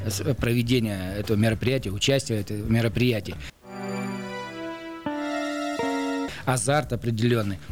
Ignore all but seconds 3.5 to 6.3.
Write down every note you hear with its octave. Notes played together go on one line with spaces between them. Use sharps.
B2 G3 D7
B4 B5
E4
D4 E5 F5 A#6
C#4 A#4